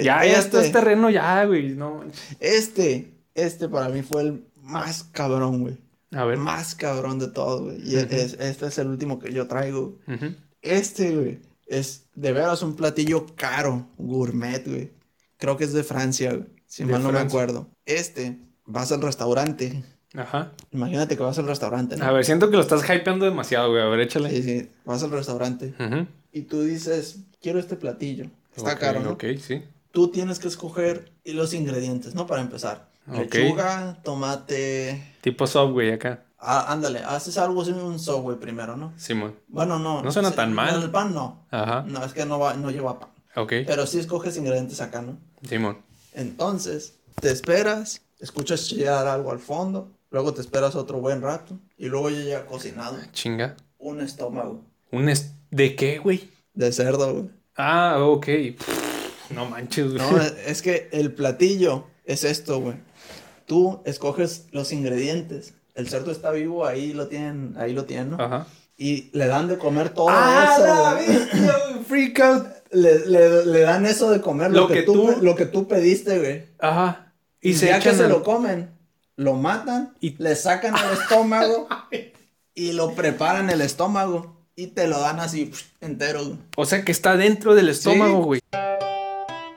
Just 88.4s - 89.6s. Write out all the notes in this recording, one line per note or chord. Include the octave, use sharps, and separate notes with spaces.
G3
G4
E4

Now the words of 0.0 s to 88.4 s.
Ya, ya está este terreno, ya, güey. No. Este, este para mí fue el más cabrón, güey. A ver. Más cabrón de todo, güey. Y este es el último que yo traigo. Este, güey, es de veras un platillo caro, gourmet, güey. Creo que es de Francia, güey. Si mal no me acuerdo. Este, vas al restaurante Ajá. Imagínate que vas al restaurante, ¿no? A ver, siento que lo estás hypeando demasiado, güey. A ver, échale. Sí, sí. Vas al restaurante. Y tú dices, quiero este platillo. Está caro, ¿no? Ok, sí. Tú tienes que escoger los ingredientes, ¿no? Para empezar. Lechuga, tomate. Tipo Subway acá. Ah, ándale, haces algo así un Subway primero, ¿no? Simón. bueno, no. No suena tan mal. El pan no. Ajá. No, es que no, va, no lleva pan. Ok. Pero sí escoges ingredientes acá, ¿no? Simón. Entonces, te esperas, escuchas chillar algo al fondo Luego te esperas otro buen rato. Y luego ya llega cocinado. Chinga. Un estómago. ¿Un ¿De qué, güey? De cerdo, güey. Ah, ok. no manches, güey. No, es que el platillo es esto, güey. Tú escoges los ingredientes. El cerdo está vivo, ahí lo tienen, ahí lo tienen, ¿no? Ajá. Y le dan de comer todo ah, eso, Freak out. Le, le, dan eso de comer, lo, que, tú, lo que tú pediste, güey. Ajá. Y, se ya que se lo comen, lo matan, y le sacan el estómago y lo preparan el estómago y te lo dan así entero. O sea que está dentro del estómago, güey.